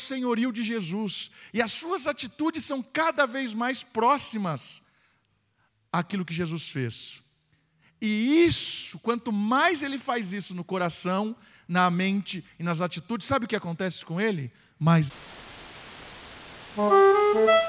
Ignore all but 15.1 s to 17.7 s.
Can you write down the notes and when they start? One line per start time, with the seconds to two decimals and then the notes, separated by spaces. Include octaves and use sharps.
16.77 G#3
16.90 G4
17.13 G#4
17.34 A3
17.47 E5